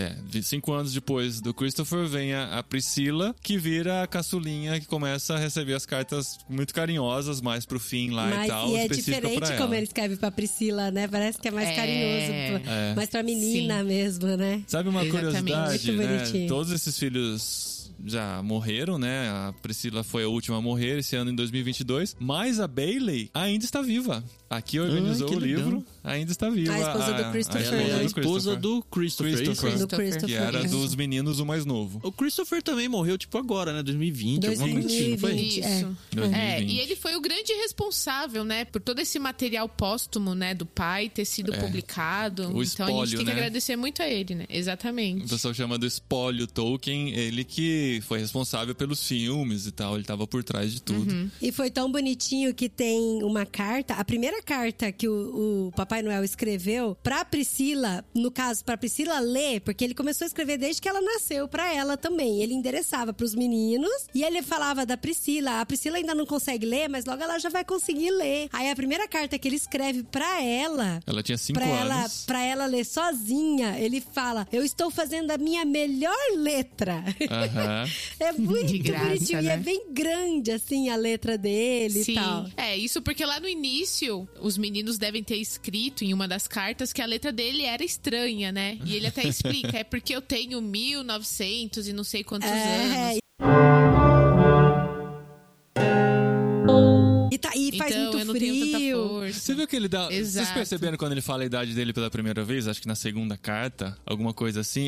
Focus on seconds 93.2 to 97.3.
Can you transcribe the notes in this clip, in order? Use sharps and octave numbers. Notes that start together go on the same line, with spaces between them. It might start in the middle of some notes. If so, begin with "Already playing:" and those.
D3 C4
C#2 D4
D3 F#3
C3 G#3
G#2 C4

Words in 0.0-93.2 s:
É, de cinco anos depois do Christopher vem a, a Priscila, que vira a caçulinha que começa a receber as cartas muito carinhosas, mais pro fim lá Mas e tal, e é pra diferente ela. como ele escreve pra Priscila, né? Parece que é mais É. carinhoso. pô. É. Mais pra menina mesmo, né? Sabe uma Exatamente. curiosidade, Muito né? Todos esses filhos já morreram, né? A Priscila foi a última a morrer esse ano em 2022, mas a Bailey ainda está viva. Aqui organizou que o legal. livro, ainda está viva. A esposa do Christopher, Ela é a né? esposa do Christopher, é isso? Christopher. Do Christopher. Que era Isso. dos meninos o mais novo. O Christopher também morreu, tipo, agora, né? 2020, alguma coisa assim, não foi? 2020. é. Isso. 2020. É, e ele foi o grande responsável, né, por todo esse material póstumo, né, do pai ter sido É. publicado. O então a gente espólio, tem que né? agradecer muito a ele, né? O Exatamente. pessoal chama do espólio Tolkien, ele que foi responsável pelos filmes e tal, ele tava por trás de tudo. Uhum. E foi tão bonitinho que tem uma carta, a primeira carta que o, o Papai Noel escreveu pra Priscila, no caso, pra Priscila ler, porque ele começou a escrever desde que ela nasceu pra ela também. Ele endereçava pros meninos e ele falava da Priscila. A Priscila ainda não consegue ler, mas logo ela já vai conseguir ler. Aí a primeira carta que ele escreve pra ela, Ela tinha cinco pra ela, anos. pra ela ler sozinha, ele fala: Eu estou fazendo a minha melhor letra. Aham. É muito De graça, bonitinho. E é né? bem grande, assim, a letra dele Sim. e tal. É, isso porque lá no início, os meninos devem ter escrito em uma das cartas que a letra dele era estranha, né? E ele até explica, é porque eu tenho 1900 e não sei quantos É, anos.